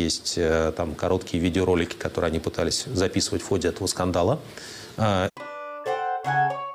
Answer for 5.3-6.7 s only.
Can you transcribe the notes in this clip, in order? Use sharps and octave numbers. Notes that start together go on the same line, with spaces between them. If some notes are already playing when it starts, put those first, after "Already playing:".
D4 B4
A4 C5 F#5 G5
C#3 A4 F#5 G#5
C#5